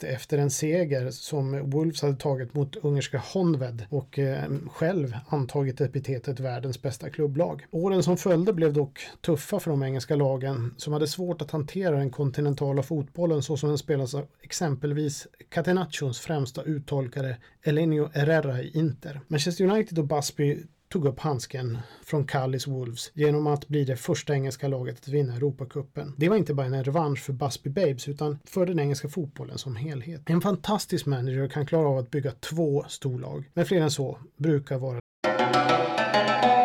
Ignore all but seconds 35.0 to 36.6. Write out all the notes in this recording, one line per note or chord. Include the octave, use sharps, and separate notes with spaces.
G#2
B2
D3
E3
A3
G#3
A3
B3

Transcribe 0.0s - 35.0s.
efter en seger som Wolves hade tagit mot ungerska Honved och eh, själv antagit epitetet världens bästa klubblag. Åren som följde blev dock tuffa för de engelska lagen som hade svårt att hantera den kontinentala fotbollen så som den spelas av exempelvis Catenaccios främsta uttolkare Elenio Herrera i Inter. Manchester United och Busby tog upp handsken från Callis Wolves genom att bli det första engelska laget att vinna Europacupen. Det var inte bara en revansch för Busby Babes utan för den engelska fotbollen som helhet. En fantastisk manager kan klara av att bygga två storlag, men fler än så brukar vara